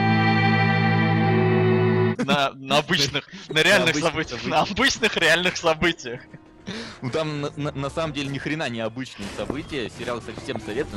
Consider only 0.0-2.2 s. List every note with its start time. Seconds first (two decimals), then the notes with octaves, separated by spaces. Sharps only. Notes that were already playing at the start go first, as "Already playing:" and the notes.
Already playing: A2 E3 G4
1.22 F#4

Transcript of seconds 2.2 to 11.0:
на, на обычных, на реальных обычных событиях, событиях. на обычных реальных событиях. Ну там на, на- на самом деле ни хрена не обычные события. Сериал, кстати, всем советую.